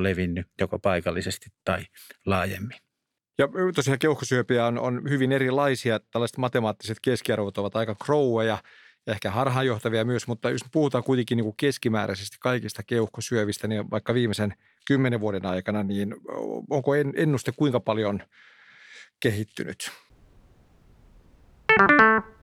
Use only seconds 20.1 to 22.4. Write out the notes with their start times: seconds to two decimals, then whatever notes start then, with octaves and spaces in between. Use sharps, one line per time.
21.69 A4
21.79 G3
21.89 D4
21.99 A3